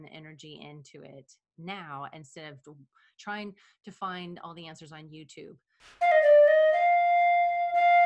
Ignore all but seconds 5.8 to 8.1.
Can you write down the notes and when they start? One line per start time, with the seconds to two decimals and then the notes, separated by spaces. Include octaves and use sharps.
6.01 F5
6.12 D#5
6.22 D5
6.48 D#5
6.73 F5
7.74 F5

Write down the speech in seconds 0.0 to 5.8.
the energy into it now instead of trying to find all the answers on YouTube.